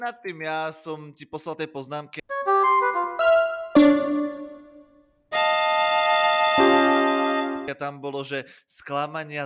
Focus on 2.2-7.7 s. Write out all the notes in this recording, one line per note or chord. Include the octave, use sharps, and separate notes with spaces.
C#5
G4
C6
B4
F4
E5 F6
D4 C#5 D5
D#5 F5 A5
C#4 F4 G4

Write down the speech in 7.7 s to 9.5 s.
a tam bolo, že sklamania